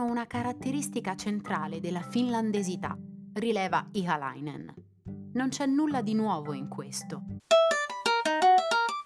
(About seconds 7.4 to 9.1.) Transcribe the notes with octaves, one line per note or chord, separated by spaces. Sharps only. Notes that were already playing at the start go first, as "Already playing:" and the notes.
E5
D5
B5
A#4
D#4
F#4
E5
A#4
D6